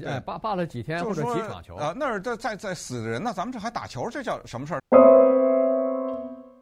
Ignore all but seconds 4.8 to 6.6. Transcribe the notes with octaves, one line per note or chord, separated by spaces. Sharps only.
B3 C4 C5 C#5 E5 D#6